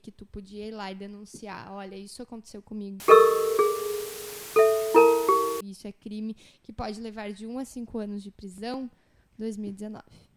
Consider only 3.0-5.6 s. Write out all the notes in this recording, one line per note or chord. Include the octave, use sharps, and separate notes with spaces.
G4 A4 A#4 D#5 C#6 E6
G#4
A4 E5
E4 A#4 A5
G4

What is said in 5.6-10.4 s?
isso é crime, que pode levar de 1 a 5 anos de prisão, 2019.